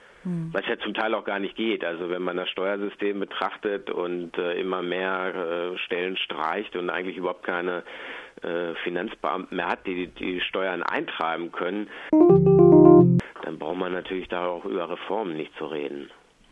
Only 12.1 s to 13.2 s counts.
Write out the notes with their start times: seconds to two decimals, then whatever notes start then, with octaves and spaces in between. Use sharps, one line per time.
12.13 D#4
12.21 F4
12.29 D#2 D3 F3 G4
12.46 G4
12.59 F4
12.72 D#4
12.85 F4
12.98 C3 F3